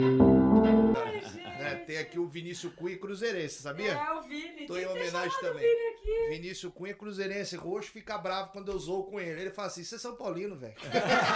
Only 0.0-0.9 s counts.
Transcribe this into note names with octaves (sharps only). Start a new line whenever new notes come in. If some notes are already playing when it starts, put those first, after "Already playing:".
Already playing: C3
C2
A3